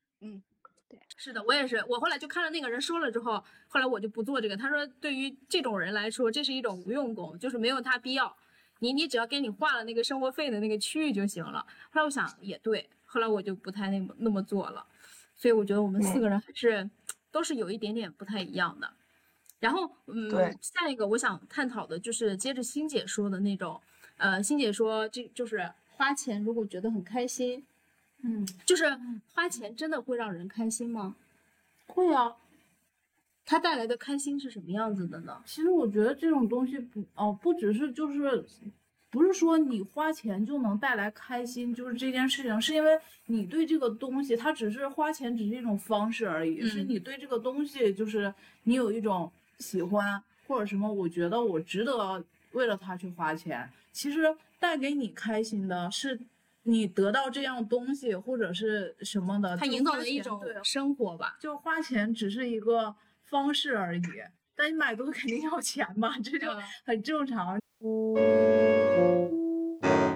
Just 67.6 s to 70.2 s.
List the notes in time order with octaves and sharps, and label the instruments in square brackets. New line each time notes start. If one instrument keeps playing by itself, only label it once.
[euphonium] A3
[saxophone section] G2 A#2 C#5
[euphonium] F3
E4
[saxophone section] F#2 D#3 [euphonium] A2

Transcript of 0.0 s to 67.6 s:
嗯，对，是的，我也是。我后来就看了那个人说了之后，后来我就不做这个。他说，对于这种人来说，这是一种无用功，就是没有他必要。你你只要给你划了那个生活费的那个区域就行了。后来我想也对，后来我就不太那么那么做了。所以我觉得我们四个人还是都是有一点点不太一样的。然后，嗯，下一个我想探讨的就是接着欣姐说的那种，呃，欣姐说这就是花钱如果觉得很开心，嗯，就是花钱真的会让人开心吗？会啊。它带来的开心是什么样子的呢？其实我觉得这种东西不哦，不只是就是，不是说你花钱就能带来开心，就是这件事情，是因为你对这个东西，它只是花钱只是一种方式而已，嗯是你对这个东西就是你有一种喜欢或者什么，我觉得我值得为了它去花钱。其实带给你开心的是你得到这样东西或者是什么的，就它营造花了一种生活吧。就花钱只是一个方式而已。但你买东西肯定要钱嘛，这就嗯很正常。